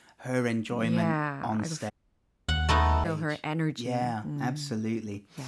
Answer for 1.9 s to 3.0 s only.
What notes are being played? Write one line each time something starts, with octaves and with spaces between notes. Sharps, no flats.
D#2 F#5
A3 B3 D#4